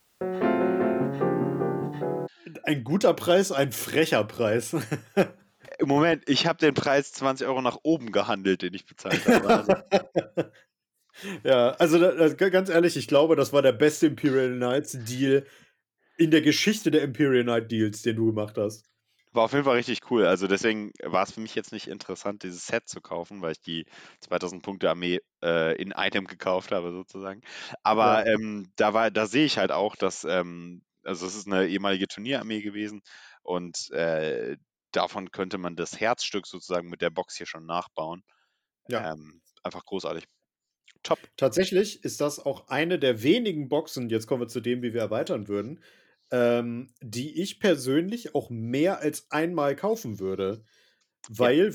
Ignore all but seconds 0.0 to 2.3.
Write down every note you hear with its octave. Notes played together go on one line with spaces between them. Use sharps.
F#3
A3 C4 F4
F#3
A3 C4 F4
C#3
F3 A#3 D4 G4
C#3
F3 A#3 D4 G4
D3
F#3 B3 E4 G#4